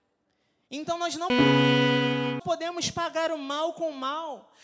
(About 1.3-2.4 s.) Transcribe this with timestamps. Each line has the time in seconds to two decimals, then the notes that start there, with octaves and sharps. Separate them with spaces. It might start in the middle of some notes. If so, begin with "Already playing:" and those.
Already playing: B3
1.38 C#3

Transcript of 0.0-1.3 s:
Então nós não